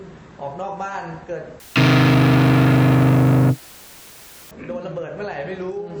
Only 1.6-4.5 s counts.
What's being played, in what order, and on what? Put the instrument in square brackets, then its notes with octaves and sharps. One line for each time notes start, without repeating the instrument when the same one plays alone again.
[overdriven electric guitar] C3 D#3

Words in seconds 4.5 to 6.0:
โดนระเบิดเมื่อไหร่ไม่รู้